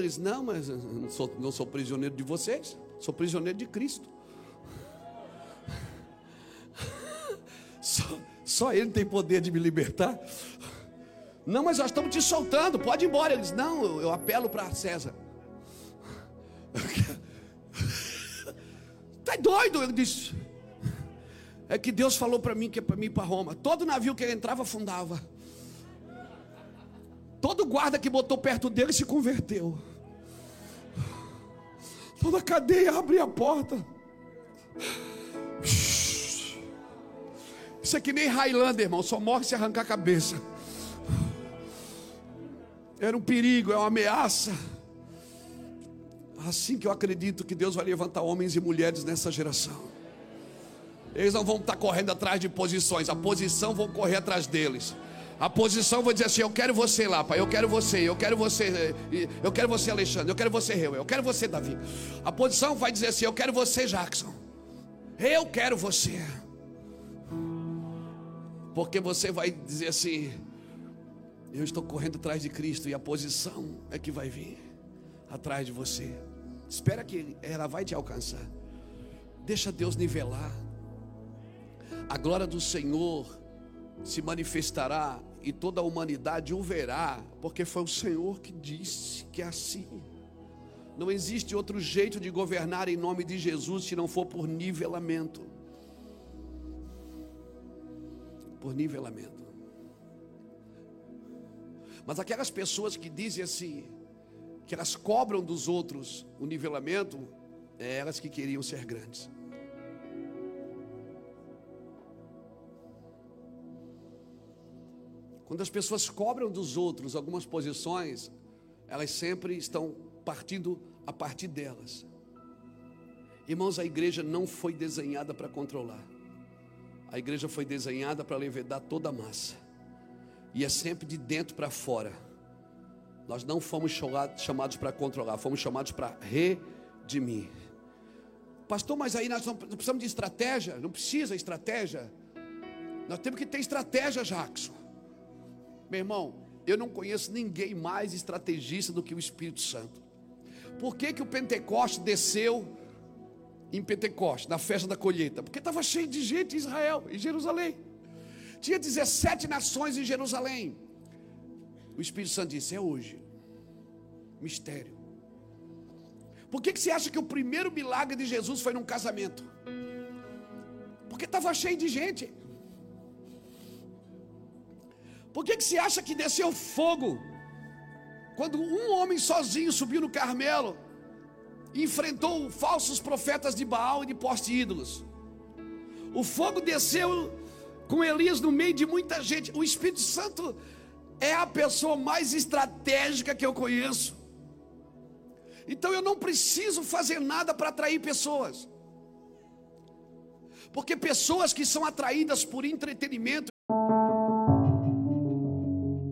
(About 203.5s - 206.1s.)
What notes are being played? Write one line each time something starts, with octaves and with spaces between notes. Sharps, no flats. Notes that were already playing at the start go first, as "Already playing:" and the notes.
A3
A3
A3
A3
A1
A1
A1
D3
C#3
F#2
F#2
C#3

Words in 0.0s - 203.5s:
Eles: Não, mas não sou, não sou prisioneiro de vocês, sou prisioneiro de Cristo. Só, só Ele tem poder de me libertar. Não, mas nós estamos te soltando, pode ir embora. Eles, não, eu, eu apelo para César. Tá doido? Eu disse. É que Deus falou para mim que é para mim ir para Roma. Todo navio que entrava afundava. Todo guarda que botou perto dele se converteu. Toda cadeia abria a porta. Isso é que nem Highlander, irmão. Só morre se arrancar a cabeça. Era um perigo, é uma ameaça. Assim que eu acredito que Deus vai levantar homens e mulheres nessa geração. Eles não vão estar correndo atrás de posições, a posição vão correr atrás deles. A posição vai dizer assim: Eu quero você lá, pai. Eu quero você. Eu quero você. Eu quero você, Alexandre. Eu quero você, Reu. Eu quero você, Davi. A posição vai dizer assim: Eu quero você, Jackson. Eu quero você. Porque você vai dizer assim: Eu estou correndo atrás de Cristo. E a posição é que vai vir atrás de você. Espera que ela vai te alcançar. Deixa Deus nivelar. A glória do Senhor se manifestará e toda a humanidade o verá, porque foi o Senhor que disse que é assim. Não existe outro jeito de governar em nome de Jesus se não for por nivelamento. Por nivelamento. Mas aquelas pessoas que dizem assim, que elas cobram dos outros o nivelamento, é elas que queriam ser grandes. Quando as pessoas cobram dos outros algumas posições, elas sempre estão partindo a partir delas. Irmãos, a igreja não foi desenhada para controlar. A igreja foi desenhada para levedar toda a massa. E é sempre de dentro para fora. Nós não fomos chamados para controlar, fomos chamados para redimir. Pastor, mas aí nós não precisamos de estratégia? Não precisa estratégia. Nós temos que ter estratégia, Jackson. Meu irmão, eu não conheço ninguém mais estrategista do que o Espírito Santo. Por que, que o Pentecoste desceu em Pentecoste, na festa da colheita? Porque estava cheio de gente em Israel, em Jerusalém. Tinha 17 nações em Jerusalém. O Espírito Santo disse: É hoje. Mistério. Por que, que você acha que o primeiro milagre de Jesus foi num casamento? Porque estava cheio de gente. Por que, que você acha que desceu fogo? Quando um homem sozinho subiu no Carmelo e enfrentou falsos profetas de Baal e de poste ídolos. O fogo desceu com Elias no meio de muita gente. O Espírito Santo é a pessoa mais estratégica que eu conheço. Então eu não preciso fazer nada para atrair pessoas. Porque pessoas que são atraídas por entretenimento,